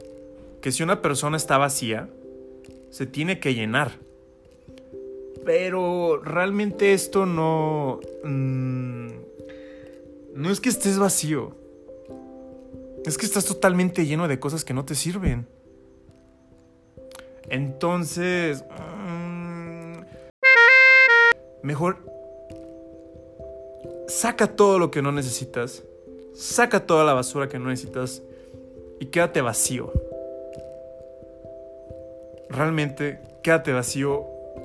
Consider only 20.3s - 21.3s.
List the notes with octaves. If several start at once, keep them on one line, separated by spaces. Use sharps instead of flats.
C5
A#4
C5
A#4